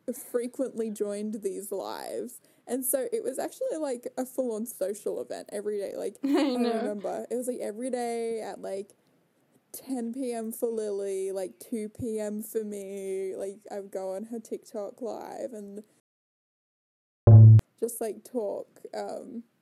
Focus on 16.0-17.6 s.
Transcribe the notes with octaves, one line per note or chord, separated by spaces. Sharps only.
A2